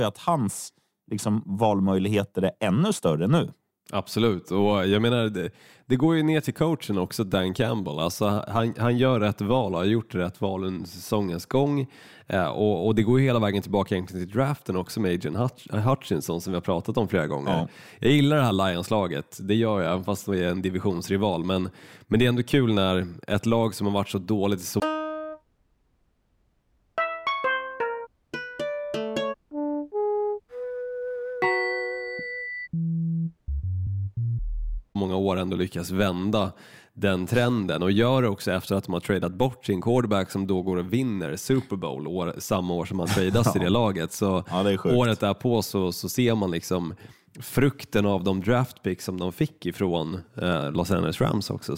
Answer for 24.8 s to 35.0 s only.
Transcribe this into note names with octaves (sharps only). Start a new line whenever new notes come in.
D#4
E5
C#6
C5
A#4
B4
D5
A3
C#5
D4
G#4
B4
F#4 A#5 B6
E3
C#2
F#2
G2
A#2
D#1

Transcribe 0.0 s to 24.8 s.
ju att hans liksom, valmöjligheter är ännu större nu. Absolut, och jag menar det, det, går ju ner till coachen också, Dan Campbell. Alltså, han, han gör rätt val och har gjort rätt val under säsongens gång. Eh, och, och, det går ju hela vägen tillbaka egentligen till draften också med Adrian Hutch, Hutchinson som vi har pratat om flera gånger. Ja. Jag gillar det här Lions-laget, det gör jag, fast det är en divisionsrival. Men, men det är ändå kul när ett lag som har varit så dåligt i så